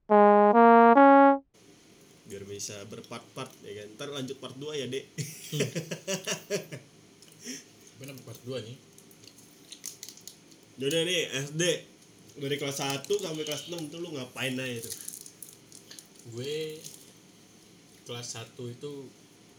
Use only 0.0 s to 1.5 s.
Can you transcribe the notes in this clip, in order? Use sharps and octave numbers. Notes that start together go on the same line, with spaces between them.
G#3
A#3
C#4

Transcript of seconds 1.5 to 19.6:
Biar bisa berpart-part ya kan? Ntar lanjut part 2 ya dek benar part 2 nih Yaudah nih SD dari kelas 1 sampai kelas 6 tuh lu ngapain aja tuh? Gue kelas 1 itu